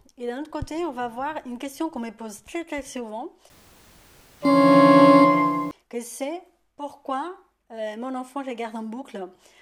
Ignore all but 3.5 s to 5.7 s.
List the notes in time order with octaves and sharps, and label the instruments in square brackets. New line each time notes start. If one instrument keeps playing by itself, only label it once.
[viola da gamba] D3 E3 F3 [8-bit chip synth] C#4 [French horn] C#5 [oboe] C6